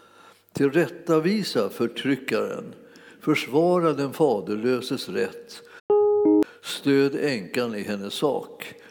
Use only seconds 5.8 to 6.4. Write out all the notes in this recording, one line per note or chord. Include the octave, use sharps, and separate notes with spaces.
G#4
D#4